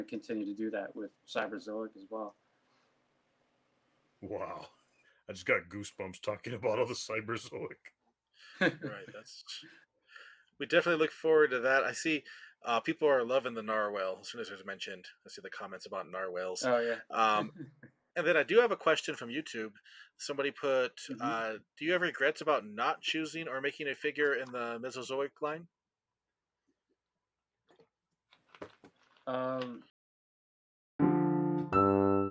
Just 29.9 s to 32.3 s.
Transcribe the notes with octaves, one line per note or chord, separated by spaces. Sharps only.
D3 F3
G2 E6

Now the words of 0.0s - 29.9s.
continue to do that with Cyberzoic as well. Wow. I just got goosebumps talking about all the cyberzoic. right. That's we definitely look forward to that. I see uh, people are loving the narwhal as soon as it's mentioned. I see the comments about narwhals. Oh yeah. Um, and then I do have a question from YouTube. Somebody put, Mhm. uh, "Do you have regrets about not choosing or making a figure in the Mesozoic line?" Um,